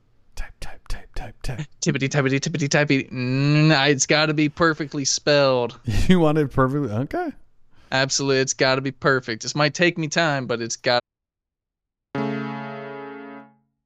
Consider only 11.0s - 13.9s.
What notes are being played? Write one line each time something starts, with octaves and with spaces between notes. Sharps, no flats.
C#3 A3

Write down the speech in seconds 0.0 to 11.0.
Type, type, type, type, type. Tippity tippity tippity tippity. Mm, it's got to be perfectly spelled. You want it perfectly. Okay. Absolutely, it's got to be perfect. This might take me time, but it's got